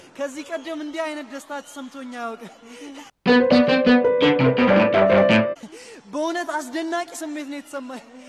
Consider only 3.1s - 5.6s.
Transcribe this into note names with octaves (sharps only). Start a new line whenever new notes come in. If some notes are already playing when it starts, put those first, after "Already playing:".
B3 B4
C5
B3 D5
C4 C5
B3 B4
B4
D3 B4
C3
B4
B2 C5
G2 D5
A2
G2 E5
D5
G2 C5
D5
A2